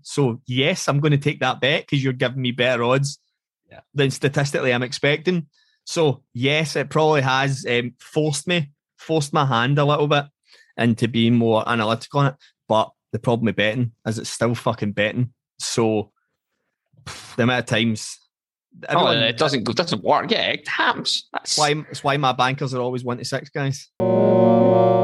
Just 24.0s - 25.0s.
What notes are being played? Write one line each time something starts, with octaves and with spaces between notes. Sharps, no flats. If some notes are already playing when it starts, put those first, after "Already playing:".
Already playing: A#2 F#3
G#3
A#3
C4
A#3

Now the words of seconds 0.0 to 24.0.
So yes, I'm going to take that bet because you're giving me better odds Yeah. than statistically I'm expecting. So yes, it probably has um, forced me, forced my hand a little bit into being more analytical on it. But the problem with betting is it's still fucking betting. So pff, the amount of times, Oh, it doesn't go, doesn't work. Yeah, it happens. That's why that's why my bankers are always one to six guys.